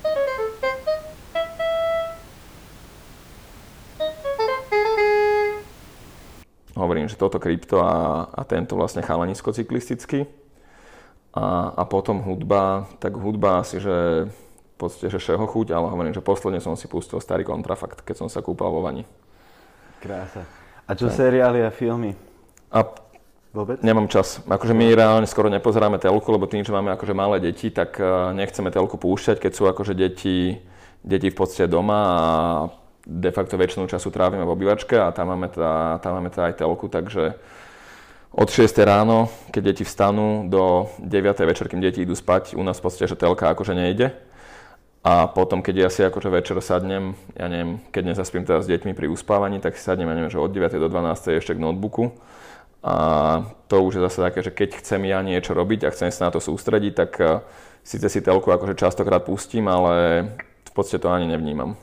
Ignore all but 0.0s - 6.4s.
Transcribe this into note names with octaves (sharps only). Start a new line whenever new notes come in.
D#5
C#5
C5
A4
C5
D#5
E5
E5
D#5
C#5
A4
C5
G#4
A4
G#4